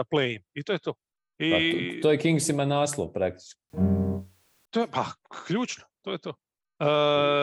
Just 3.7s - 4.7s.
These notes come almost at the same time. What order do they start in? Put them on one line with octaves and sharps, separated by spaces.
D#3 F#2 G3 C3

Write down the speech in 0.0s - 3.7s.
play I to je to. I Pa, to, to je Kingsima naslov praktički.